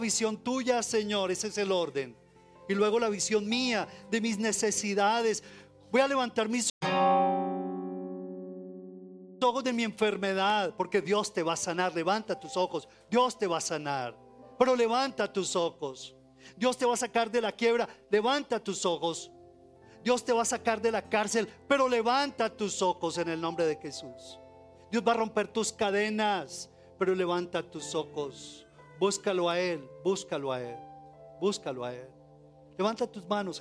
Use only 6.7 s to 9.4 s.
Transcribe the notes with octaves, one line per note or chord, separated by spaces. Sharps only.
F#3 G3 C4 C#4 D#5 A#5